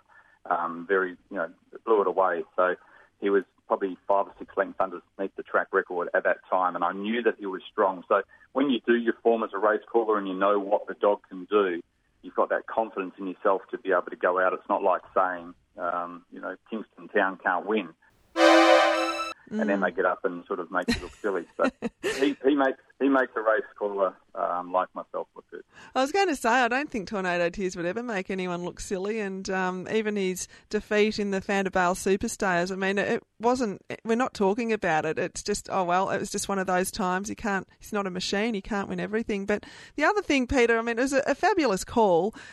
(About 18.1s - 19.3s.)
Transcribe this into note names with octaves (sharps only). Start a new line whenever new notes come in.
E4 C5 D5 D#5 F#5 G5
E6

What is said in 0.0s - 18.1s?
um, very, you know, blew it away. So he was probably five or six lengths underneath the track record at that time, and I knew that he was strong. So when you do your form as a race caller and you know what the dog can do, you've got that confidence in yourself to be able to go out. It's not like saying, um, you know, Kingston Town can't win